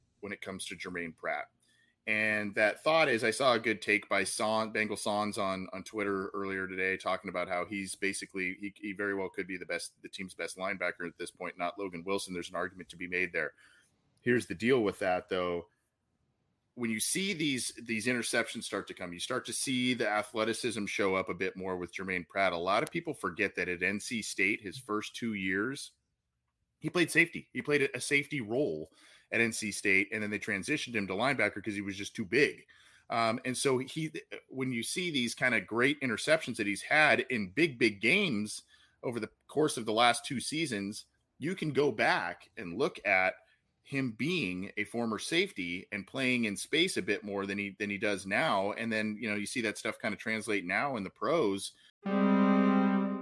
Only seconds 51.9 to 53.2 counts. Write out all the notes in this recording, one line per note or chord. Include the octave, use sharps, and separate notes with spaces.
G3 G#3 C4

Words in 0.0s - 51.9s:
when it comes to Germaine Pratt. And that thought is, I saw a good take by Son Bengal Sons on on Twitter earlier today, talking about how he's basically he, he very well could be the best, the team's best linebacker at this point, not Logan Wilson. There's an argument to be made there. Here's the deal with that, though. When you see these these interceptions start to come, you start to see the athleticism show up a bit more with Germaine Pratt. A lot of people forget that at NC State, his first two years, he played safety. He played a safety role at NC State, and then they transitioned him to linebacker because he was just too big. Um, and so he, when you see these kind of great interceptions that he's had in big, big games over the course of the last two seasons, you can go back and look at him being a former safety and playing in space a bit more than he than he does now. And then you know you see that stuff kind of translate now in the pros.